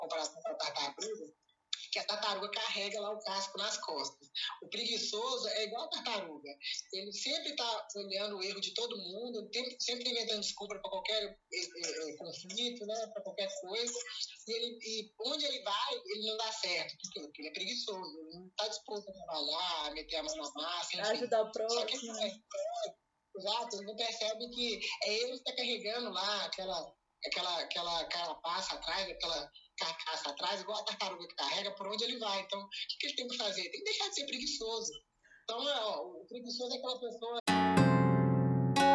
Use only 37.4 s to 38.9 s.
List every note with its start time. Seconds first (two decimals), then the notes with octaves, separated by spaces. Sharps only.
37.47 F#2 A3
37.77 C3 F3 G3 C5
38.76 C#4 F#4